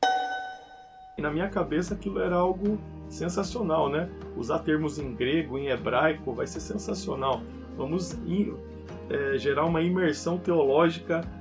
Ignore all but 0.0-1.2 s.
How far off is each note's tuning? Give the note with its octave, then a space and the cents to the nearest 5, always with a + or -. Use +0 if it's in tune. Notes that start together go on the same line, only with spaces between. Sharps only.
F#5 +30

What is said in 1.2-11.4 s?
e na minha cabeça aquilo era algo sensacional, né? Usar termos em grego, em hebraico, vai ser sensacional. Vamos é, gerar uma imersão teológica